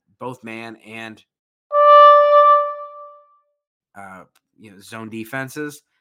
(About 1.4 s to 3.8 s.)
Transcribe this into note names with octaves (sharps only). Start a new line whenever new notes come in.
D5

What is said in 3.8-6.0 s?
uh, you know zone defenses.